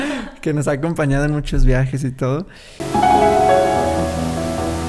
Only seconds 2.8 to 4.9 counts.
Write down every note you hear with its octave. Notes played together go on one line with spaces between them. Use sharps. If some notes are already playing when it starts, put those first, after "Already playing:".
Already playing: C#3 F#3 E4 E5
C#2 G#5
F#5
G#5
C#3
E5
F#3
C#5
E4
E2
E3
B3
E4
E2